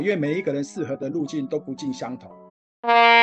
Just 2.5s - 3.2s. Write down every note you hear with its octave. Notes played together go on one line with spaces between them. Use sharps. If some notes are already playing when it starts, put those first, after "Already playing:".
A#3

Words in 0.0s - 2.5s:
因为每一个人适合的路径都不尽相同